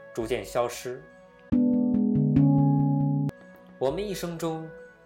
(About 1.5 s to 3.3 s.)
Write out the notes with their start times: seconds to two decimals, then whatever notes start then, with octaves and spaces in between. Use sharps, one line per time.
1.52 G#3 B3 D4
1.73 G#3
1.94 G#3
2.15 D3
2.36 D3 C#4
2.58 D3
2.79 D3
3.00 D3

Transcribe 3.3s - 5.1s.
我们一生中